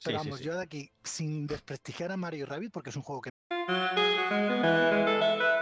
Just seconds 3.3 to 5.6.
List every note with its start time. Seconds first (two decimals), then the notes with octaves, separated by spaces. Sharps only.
3.51 F4
3.68 F#3
3.97 G#4
4.18 F#4
4.31 G#3
4.49 B3
4.63 E3
4.91 G#3
5.07 A4
5.22 E5
5.40 B4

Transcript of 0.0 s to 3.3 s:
Pero vamos, yo de aquí, sin desprestigiar a Mario Rabbit, porque es un juego que